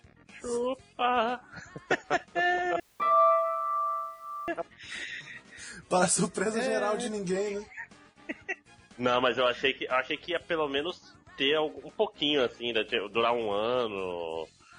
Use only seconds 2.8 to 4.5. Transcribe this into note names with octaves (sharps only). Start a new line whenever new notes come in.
E5 D6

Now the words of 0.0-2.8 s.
Chupa!